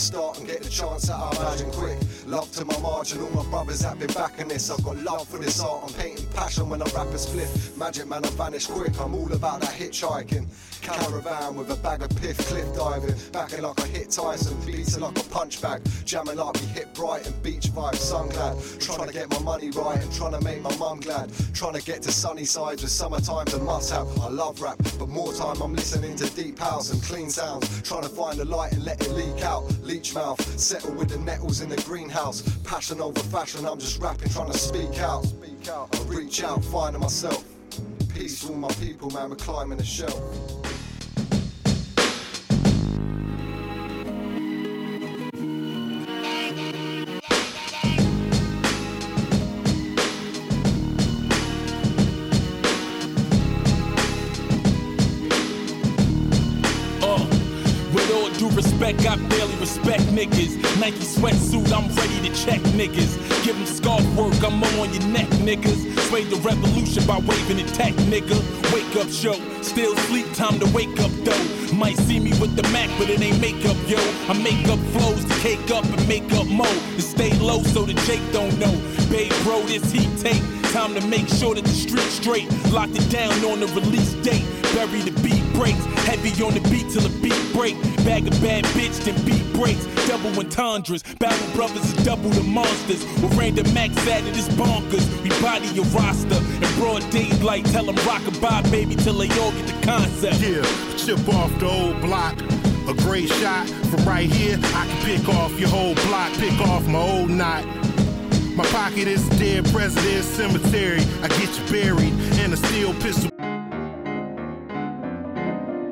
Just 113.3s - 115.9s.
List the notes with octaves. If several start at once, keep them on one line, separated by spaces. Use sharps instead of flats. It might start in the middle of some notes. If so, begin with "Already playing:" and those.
Already playing: D#4 F4
D3 G#3
F4
D#2 D#4 G4
D4 F4
D3 G#3
C4 D#4
D#2 C4
D3 G#3 B3
C4
F2 B3 D4
B3 D4
D3 F3 G#3
C4 D#4
D4 F4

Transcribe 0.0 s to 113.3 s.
start and get the chance that I imagine quick. Love to my margin, all my brothers that been backing this. I've got love for this art. I'm painting passion when I rap a split. Magic man, I vanish quick. I'm all about that hitchhiking. Caravan with a bag of piff, cliff diving. Backing like I hit Tyson, beating like a punch bag. Jamming like we hit Brighton, beach vibes, sun glad. Trying to get my money right and trying to make my mum glad. Trying to get to sunny sides with summertime's a must have. I love rap, but more time I'm listening to deep house and clean sounds. Trying to find the light and let it leak out. Leech mouth, settle with the nettles in the greenhouse. Passion over fashion, I'm just rapping, trying to speak out. Speak out. I reach out, finding myself. Peace to all my people, man, we're climbing the shelf. Respect, I barely respect niggas. Nike sweatsuit, I'm ready to check niggas. Give them scarf work, I'm on your neck, niggas. Sway the revolution by waving the tech, nigga. Wake up show, still sleep, time to wake up though. Might see me with the Mac, but it ain't makeup, yo. I make up flows to cake up and make up mo. To stay low so the Jake don't know. Babe, bro, this heat take. Time to make sure that the street's straight. Locked it down on the release date. Bury the beat breaks. Heavy on the beat till the beat break. Bag a bad bitch, then beat breaks. Double entendres. Battle brothers is double the monsters. With random max added is bonkers. We body your roster. In broad daylight, tell them rock bye, baby, till they all get the concept. Yeah, chip off the old block. A great shot from right here. I can pick off your whole block, pick off my old knot. My pocket is dead president's cemetery. I get you buried in a steel pistol